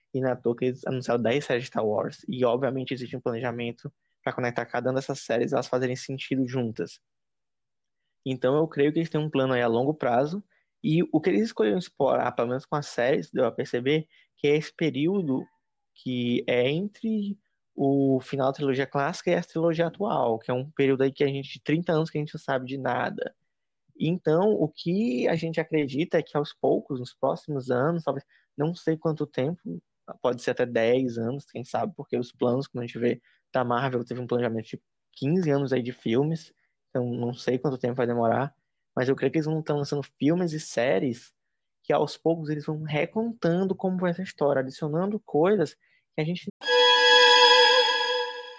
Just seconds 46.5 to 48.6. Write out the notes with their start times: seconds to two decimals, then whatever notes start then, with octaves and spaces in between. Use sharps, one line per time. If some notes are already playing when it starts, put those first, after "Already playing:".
46.66 B4 A5 G#6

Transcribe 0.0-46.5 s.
E na toa que eles anunciaram 10 séries de Star Wars. E obviamente existe um planejamento para conectar cada uma dessas séries elas fazerem sentido juntas. Então eu creio que eles têm um plano aí a longo prazo. E o que eles escolheram explorar, pelo menos com as séries, deu a perceber que é esse período que é entre o final da trilogia clássica e a trilogia atual, que é um período aí que a gente, de 30 anos que a gente não sabe de nada. Então, o que a gente acredita é que aos poucos, nos próximos anos, talvez, não sei quanto tempo, pode ser até 10 anos, quem sabe, porque os planos, como a gente vê, da Marvel teve um planejamento de 15 anos aí de filmes, então não sei quanto tempo vai demorar, mas eu creio que eles vão estar lançando filmes e séries que aos poucos eles vão recontando como vai essa história, adicionando coisas que a gente